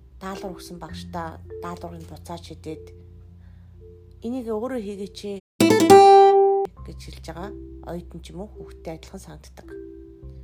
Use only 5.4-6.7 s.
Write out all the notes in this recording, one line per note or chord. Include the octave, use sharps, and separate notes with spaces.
E4
A4
E4
G4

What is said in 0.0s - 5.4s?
даалгавар өгсөн багшта даалгаврыг буцааж хидээд энийг өөрөө хийгээч